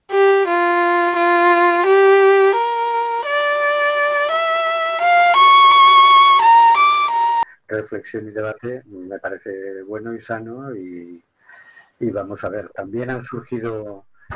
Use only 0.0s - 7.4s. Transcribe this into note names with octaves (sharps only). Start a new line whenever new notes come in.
G4
F4
F4
G4
A#4
D5
E5
F5
C#6
A#5
D6
A#5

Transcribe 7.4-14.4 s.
reflexión y debate me parece bueno y sano y, y vamos a ver, también han surgido